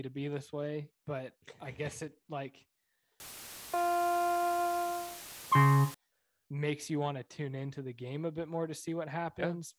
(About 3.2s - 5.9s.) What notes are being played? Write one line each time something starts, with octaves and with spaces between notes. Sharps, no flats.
F4
C#3 C6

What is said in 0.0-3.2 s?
to be this way, but I guess it like